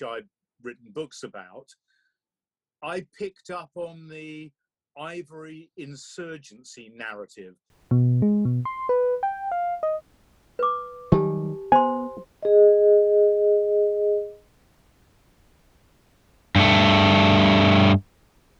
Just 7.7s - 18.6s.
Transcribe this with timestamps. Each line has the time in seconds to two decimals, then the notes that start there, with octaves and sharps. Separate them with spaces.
7.91 B2
8.22 G#3
8.45 B2
8.65 C6
8.89 B4
9.23 G5
9.52 F5
9.83 D#5
10.59 B4 D6
11.12 D#3 F#3 G3 G4 G#5 A5
11.72 B3 C5 G#5 C6
12.43 G#4 D#5
16.56 G2 A3